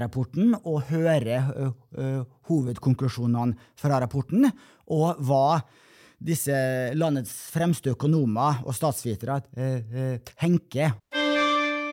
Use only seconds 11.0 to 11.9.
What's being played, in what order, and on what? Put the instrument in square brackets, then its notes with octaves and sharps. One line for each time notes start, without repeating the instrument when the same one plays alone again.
[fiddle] D4 [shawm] C5
[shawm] D5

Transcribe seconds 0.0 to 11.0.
rapporten og høre hovedkonklusjonene fra rapporten, og hva disse landets fremste økonomer og statsvitere tenker